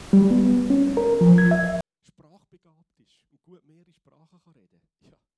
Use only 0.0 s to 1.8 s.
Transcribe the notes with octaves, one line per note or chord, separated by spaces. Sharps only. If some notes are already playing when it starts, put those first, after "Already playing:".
G3
B3
C#4
A#4
F3
G#6
E5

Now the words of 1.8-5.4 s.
sprachbegabt ist und gut mehrere Sprachen kann reden kann, ja,